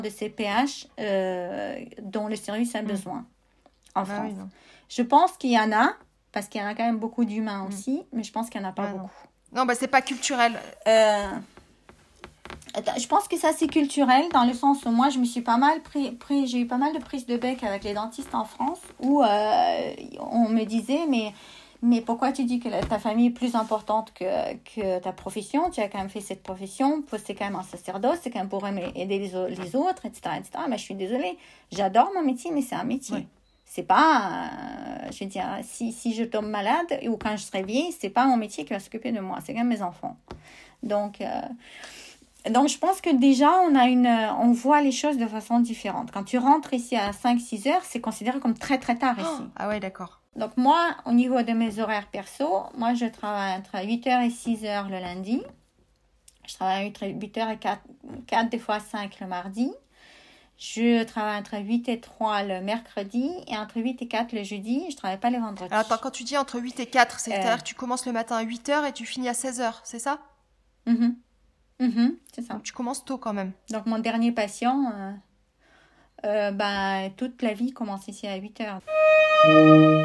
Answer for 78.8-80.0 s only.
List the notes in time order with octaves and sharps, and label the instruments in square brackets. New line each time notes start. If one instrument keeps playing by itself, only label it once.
[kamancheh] D#5
[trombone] D#3